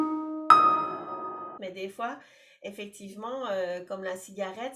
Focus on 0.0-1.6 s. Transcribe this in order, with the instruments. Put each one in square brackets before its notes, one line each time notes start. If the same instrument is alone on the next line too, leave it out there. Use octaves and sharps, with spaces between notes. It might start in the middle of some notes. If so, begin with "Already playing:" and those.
Already playing: [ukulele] D#4
[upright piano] D#6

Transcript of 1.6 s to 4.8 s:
mais des fois, effectivement, euh, comme la cigarette,